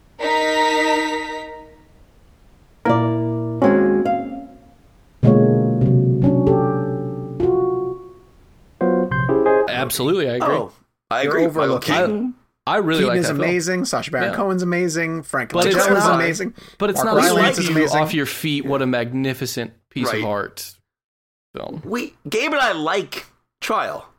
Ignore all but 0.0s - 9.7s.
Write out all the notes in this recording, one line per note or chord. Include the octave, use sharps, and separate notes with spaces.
D#4 A#4 A#5 B6
A#2 A#3 E4 A#4 D5
D#2 G#3 A#3 C4 C#4 F#4
F5
B2 D3 G#3 A#3 F4 C#5
C3 F#3
F#3 C#4 D4
G4 A4
F4 F#4
F#3 B3 F4 C5
A#1 C3 C6 G6
C#4 E4 G4 G#4 C5
G#4 C5 C#5 D#5 G#5